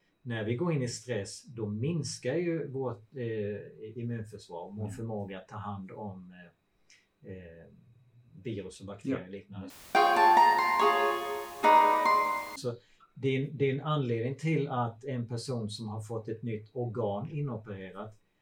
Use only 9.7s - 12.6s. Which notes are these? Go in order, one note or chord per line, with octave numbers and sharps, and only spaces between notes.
F4 G#4 C#5 G5
A5
A#5
C6
F4 G#4 C#5
D#4 G#4 B4 D5 A#5
C6